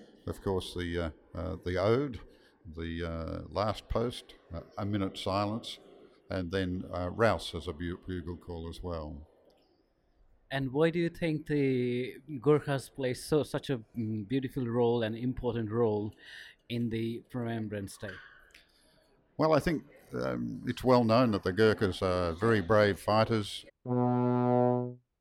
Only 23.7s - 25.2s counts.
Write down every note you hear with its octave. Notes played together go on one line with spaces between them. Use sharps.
B2